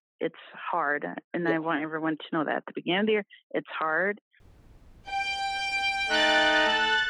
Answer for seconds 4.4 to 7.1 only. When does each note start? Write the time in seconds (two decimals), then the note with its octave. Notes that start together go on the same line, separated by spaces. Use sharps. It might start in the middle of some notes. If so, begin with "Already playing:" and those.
5.09 G5
6.09 A3 D#4 F#6 A6
6.66 A4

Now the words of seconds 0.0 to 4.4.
it's hard, and yeah. I want everyone to know that at the beginning of the year, it's hard,